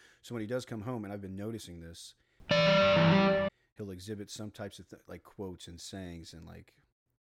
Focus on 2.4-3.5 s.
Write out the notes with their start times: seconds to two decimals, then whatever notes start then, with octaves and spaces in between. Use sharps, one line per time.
2.51 E3 D5
2.66 G3
2.82 G2
2.96 E3
3.11 G3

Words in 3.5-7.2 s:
he'll exhibit some types of th- like quotes and sayings and like